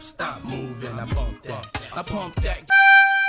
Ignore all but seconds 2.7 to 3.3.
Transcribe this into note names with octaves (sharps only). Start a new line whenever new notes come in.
G5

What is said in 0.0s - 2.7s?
Stop moving. I bump that. I pump that.